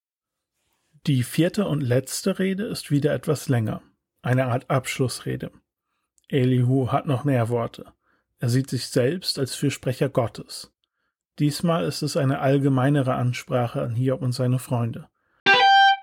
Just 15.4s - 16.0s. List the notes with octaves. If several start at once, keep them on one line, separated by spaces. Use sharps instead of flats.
G4
B4
G5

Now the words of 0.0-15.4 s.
Die vierte und letzte Rede ist wieder etwas länger, eine Art Abschlussrede. Elihu hat noch mehr Worte. Er sieht sich selbst als Fürsprecher Gottes. Diesmal ist es eine allgemeinere Ansprache an Hiob und seine Freunde.